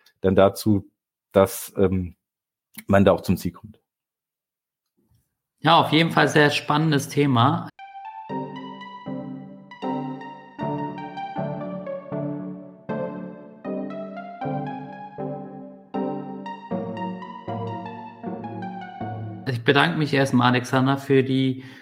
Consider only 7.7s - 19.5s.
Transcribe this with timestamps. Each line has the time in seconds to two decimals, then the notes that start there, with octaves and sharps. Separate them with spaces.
7.79 G5
8.05 A5
8.29 D3 G3 C4 A#5
8.56 B5
8.81 B5
9.06 D3 G3 C4
9.71 B5
9.82 D3 G3 C4 A#5
10.21 A#5
10.59 D3 F#3 A3 D4 A#5
10.78 A#5
10.98 G5
11.17 G5
11.36 D3 F#3 A3 D4
11.61 D5
11.86 C#5
12.12 D3 F#3 A3 D4
12.89 D3 F#3 A3 D4 C5
13.65 D3 G3 C4 D#5
13.90 E5
14.17 F5
14.41 D3 G3 C4 G5
14.67 G#5
14.93 G#5
15.18 D3 G3 C4
15.94 D3 G3 C4 A#5
16.46 A#5
16.71 A2 F#3 A#3
16.97 A#5
17.22 B5
17.48 A2 F#3 A#3 B5
17.67 A#5
17.86 A5
18.23 A2 F#3 A#3
18.44 G#5
18.62 G5
18.81 F#5
19.01 A2 F#3 A#3 F#5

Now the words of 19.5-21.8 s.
Ich bedanke mich erstmal, Alexander, für die